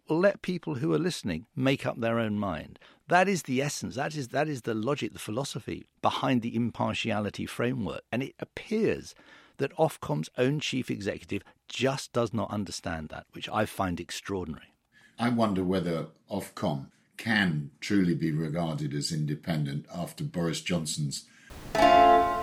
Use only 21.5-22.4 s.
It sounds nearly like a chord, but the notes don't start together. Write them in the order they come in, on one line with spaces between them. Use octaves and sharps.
A3 C#4 F4